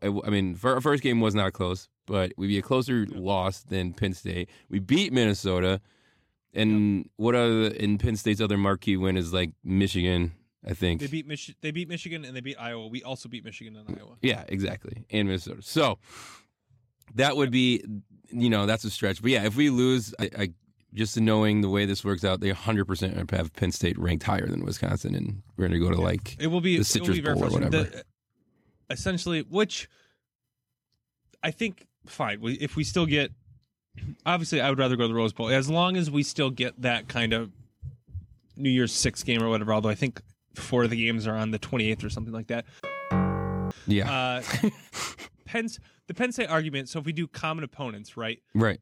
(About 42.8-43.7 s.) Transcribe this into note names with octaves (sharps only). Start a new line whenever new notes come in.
C#5
F#1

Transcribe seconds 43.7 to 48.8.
yeah, Uh, Penn's the Penn State argument. So if we do common opponents, right? right.